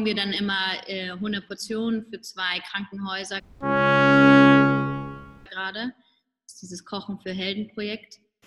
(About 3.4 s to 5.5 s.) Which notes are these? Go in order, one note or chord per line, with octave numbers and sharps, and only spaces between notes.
C#2 C#4